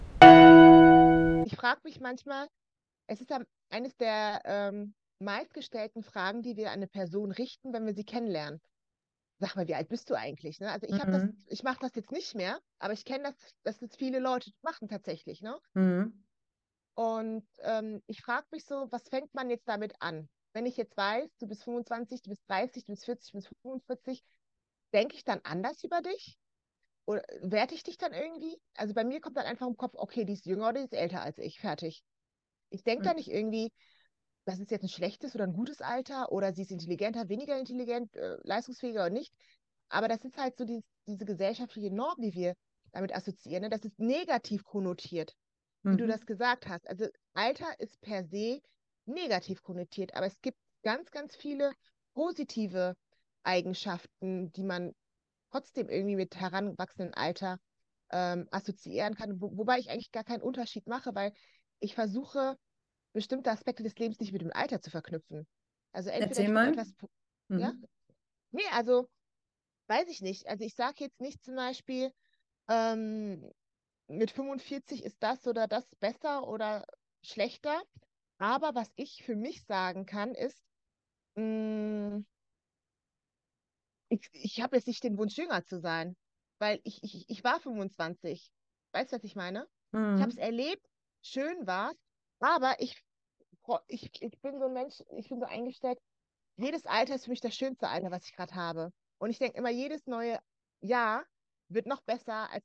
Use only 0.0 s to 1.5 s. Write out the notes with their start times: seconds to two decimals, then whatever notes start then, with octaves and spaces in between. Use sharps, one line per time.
0.22 E3 F#5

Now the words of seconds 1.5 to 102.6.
ich frage mich manchmal, es ist eines der ähm, meistgestellten Fragen, die wir an eine Person richten, wenn wir sie kennenlernen. Sag mal, wie alt bist du eigentlich? Ne? Also ich habe das, Mhm. ich mache das jetzt nicht mehr, aber ich kenne das, dass das viele Leute machen tatsächlich, ne? Mhm. Und ähm, ich frage mich so, was fängt man jetzt damit an? Wenn ich jetzt weiß, du bist 25, du bist 30, du bist 40, du bist 45, denke ich dann anders über dich? Oder werte ich dich dann irgendwie? Also bei mir kommt dann einfach im Kopf, okay, die ist jünger oder die ist älter als ich, fertig. Ich denke da nicht irgendwie, das ist jetzt ein schlechtes oder ein gutes Alter oder sie ist intelligenter, weniger intelligent, äh, leistungsfähiger oder nicht. Aber das ist halt so die, diese gesellschaftliche Norm, die wir damit assoziieren. Ne? Das ist negativ konnotiert, wie du Mhm. das gesagt hast. Also Alter ist per se negativ konnotiert, aber es gibt ganz, ganz viele positive Eigenschaften, die man trotzdem irgendwie mit heranwachsendem Alter ähm, assoziieren kann, wo, wobei ich eigentlich gar keinen Unterschied mache, weil ich versuche, bestimmte Aspekte des Lebens nicht mit dem Alter zu verknüpfen. Also entweder etwas, ja, Mhm. nee, also weiß ich nicht. Also ich sage jetzt nicht zum Beispiel, ähm, mit 45 ist das oder das besser oder schlechter. Aber was ich für mich sagen kann, ist, mh, ich, ich habe jetzt nicht den Wunsch, jünger zu sein, weil ich, ich, ich war 25. Weißt du, was ich meine? Ich habe es Mhm. erlebt, schön war's, aber ich, ich, ich bin so ein Mensch, ich bin so eingestellt, jedes Alter ist für mich das schönste Alter, was ich gerade habe. Und ich denke immer, jedes neue Jahr wird noch besser als